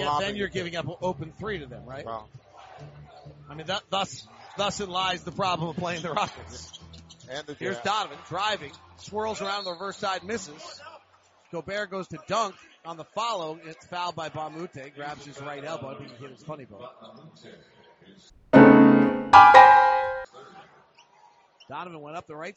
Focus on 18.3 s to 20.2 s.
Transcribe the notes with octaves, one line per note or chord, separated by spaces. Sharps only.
C#3 A3 B3 C4 D#4
G5 G#5 B5 D6 F6
C5 G5 G#5 B5 A#6